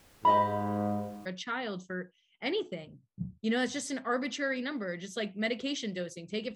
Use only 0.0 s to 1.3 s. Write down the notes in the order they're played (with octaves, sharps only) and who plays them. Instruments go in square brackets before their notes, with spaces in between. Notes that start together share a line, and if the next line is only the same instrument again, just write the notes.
[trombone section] G#2 [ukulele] G4 D#5 B5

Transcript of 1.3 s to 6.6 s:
a child for anything? You know it's just an arbitrary number just like medication dosing. Take it